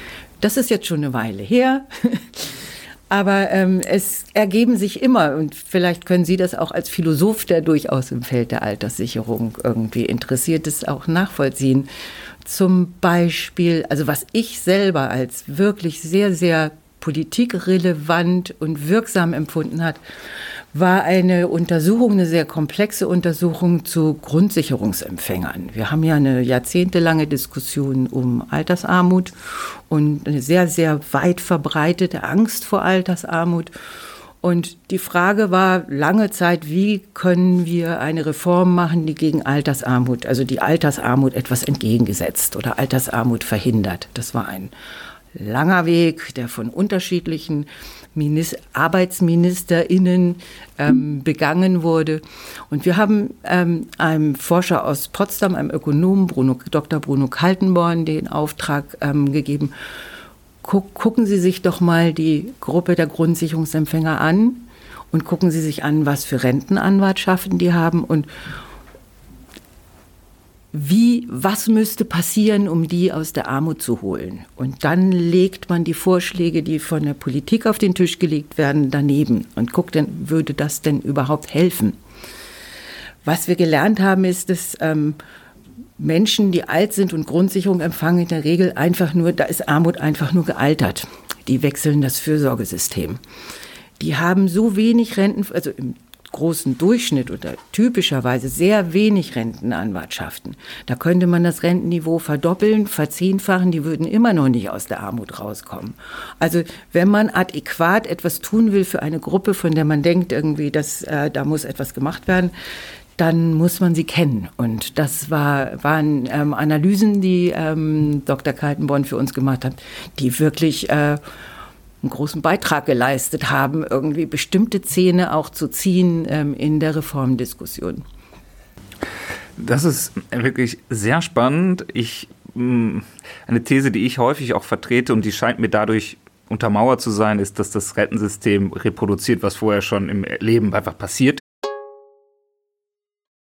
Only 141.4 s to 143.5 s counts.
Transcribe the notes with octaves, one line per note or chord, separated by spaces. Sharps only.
G#4 C#5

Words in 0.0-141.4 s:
Das ist jetzt schon eine Weile her. Aber ähm, es ergeben sich immer, und vielleicht können Sie das auch als Philosoph, der durchaus im Feld der Alterssicherung irgendwie interessiert ist, auch nachvollziehen. Zum Beispiel, also was ich selber als wirklich sehr, sehr politikrelevant und wirksam empfunden hat, war eine Untersuchung, eine sehr komplexe Untersuchung zu Grundsicherungsempfängern. Wir haben ja eine jahrzehntelange Diskussion um Altersarmut und eine sehr, sehr weit verbreitete Angst vor Altersarmut. Und die Frage war lange Zeit, wie können wir eine Reform machen, die gegen Altersarmut, also die Altersarmut etwas entgegengesetzt oder Altersarmut verhindert. Das war ein langer Weg, der von unterschiedlichen Minister, ArbeitsministerInnen ähm, begangen wurde. Und wir haben ähm, einem Forscher aus Potsdam, einem Ökonomen, Bruno, Dr. Bruno Kaltenborn, den Auftrag ähm, gegeben, guck, gucken Sie sich doch mal die Gruppe der Grundsicherungsempfänger an und gucken Sie sich an, was für Rentenanwartschaften die haben und wie, was müsste passieren, um die aus der Armut zu holen. Und dann legt man die Vorschläge, die von der Politik auf den Tisch gelegt werden, daneben und guckt dann, würde das denn überhaupt helfen? Was wir gelernt haben, ist, dass ähm, Menschen, die alt sind und Grundsicherung empfangen, in der Regel einfach nur, da ist Armut einfach nur gealtert. Die wechseln das Fürsorgesystem. Die haben so wenig Renten, also im großen Durchschnitt oder typischerweise sehr wenig Rentenanwartschaften. Da könnte man das Rentenniveau verdoppeln, verzehnfachen, die würden immer noch nicht aus der Armut rauskommen. Also wenn man adäquat etwas tun will für eine Gruppe, von der man denkt irgendwie, dass äh, da muss etwas gemacht werden, dann muss man sie kennen. Und das war, waren ähm, Analysen, die ähm, Dr. Kaltenborn für uns gemacht hat, die wirklich äh, einen großen Beitrag geleistet haben, irgendwie bestimmte Zähne auch zu ziehen ähm, in der Reformdiskussion. Das ist wirklich sehr spannend. Ich, mm, eine These, die ich häufig auch vertrete und die scheint mir dadurch untermauert zu sein, ist, dass das Rentensystem reproduziert, was vorher schon im Leben einfach passiert